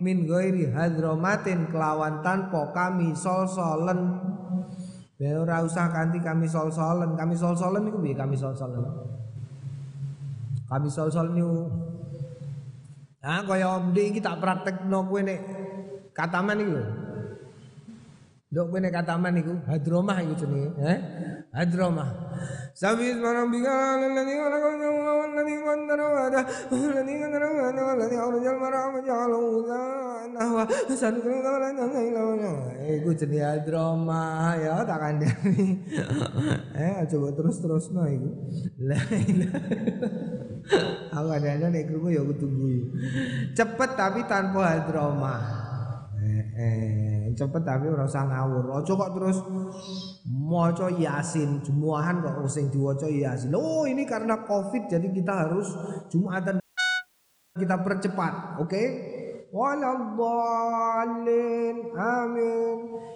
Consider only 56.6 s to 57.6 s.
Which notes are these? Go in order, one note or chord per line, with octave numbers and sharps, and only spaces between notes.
F#5